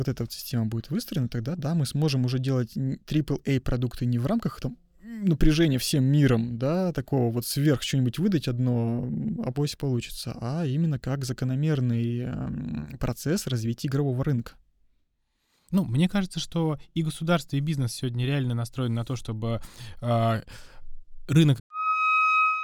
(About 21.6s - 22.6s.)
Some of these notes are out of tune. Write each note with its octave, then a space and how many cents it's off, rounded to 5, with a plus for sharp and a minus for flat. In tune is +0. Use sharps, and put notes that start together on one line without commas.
D#6 +35